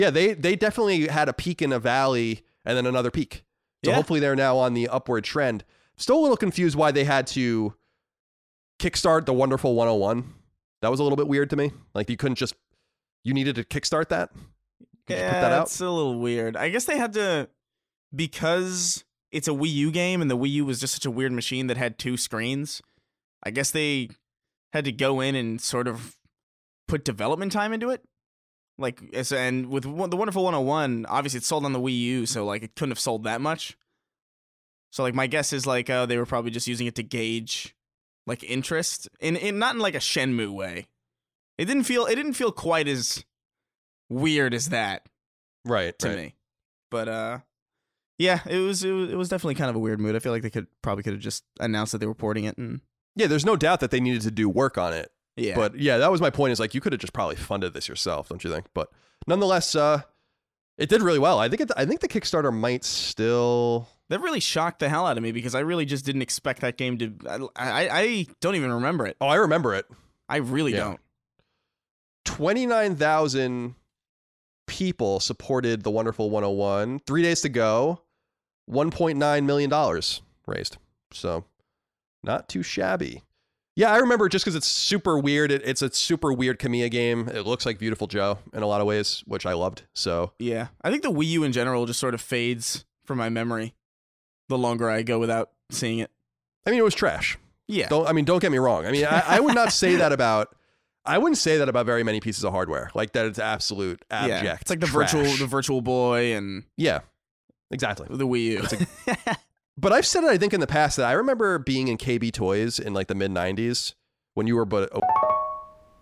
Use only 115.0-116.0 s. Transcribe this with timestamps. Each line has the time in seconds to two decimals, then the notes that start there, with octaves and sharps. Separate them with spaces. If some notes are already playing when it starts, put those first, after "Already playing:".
115.02 F#5
115.09 A5
115.16 C#6
115.23 D#5
115.30 C#6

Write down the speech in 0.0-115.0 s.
yeah, they they definitely had a peak in a valley and then another peak. So Yeah. hopefully they're now on the upward trend. Still a little confused why they had to kickstart the Wonderful 101. That was a little bit weird to me. Like you couldn't just you needed to kickstart that. Could yeah, that it's a little weird. I guess they had to because it's a Wii U game and the Wii U was just such a weird machine that had two screens. I guess they had to go in and sort of put development time into it. Like and with the Wonderful 101, obviously it's sold on the Wii U, so like it couldn't have sold that much. So like my guess is like uh, they were probably just using it to gauge like interest in in not in like a Shenmue way. It didn't feel it didn't feel quite as weird as that Right. to right. me. But uh yeah, it was, it was it was definitely kind of a weird mood. I feel like they could probably could have just announced that they were porting it and Yeah, there's no doubt that they needed to do work on it. Yeah. But yeah, that was my point. Is like you could have just probably funded this yourself, don't you think? But nonetheless, uh, it did really well. I think it, I think the Kickstarter might still. that really shocked the hell out of me because I really just didn't expect that game to I I, I don't even remember it. Oh, I remember it. I really Yeah. don't. Twenty nine thousand people supported the Wonderful 101. Three days to go. One point nine million dollars raised. So not too shabby. Yeah, I remember just because it's super weird. It, it's a super weird Kamiya game. It looks like Beautiful Joe in a lot of ways, which I loved. So Yeah. I think the Wii U in general just sort of fades from my memory the longer I go without seeing it. I mean, it was trash. Yeah. Don't I mean? Don't get me wrong. I mean, I, I would not say that about. I wouldn't say that about very many pieces of hardware. Like that, it's absolute abject. yeah. It's like the trash. virtual the virtual boy and Yeah, exactly. the Wii U. But I've said it. I think in the past that I remember being in KB Toys in like the mid '90s when you were but a